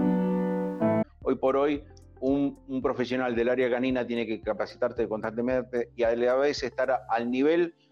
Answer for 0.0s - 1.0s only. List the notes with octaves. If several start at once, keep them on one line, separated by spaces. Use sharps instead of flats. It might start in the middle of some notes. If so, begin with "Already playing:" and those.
Already playing: F#3 B3 D4
A2 E3 A3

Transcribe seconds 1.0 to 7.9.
Hoy por hoy, un, profesional del área canina tiene que capacitarte constantemente y a la vez estar al nivel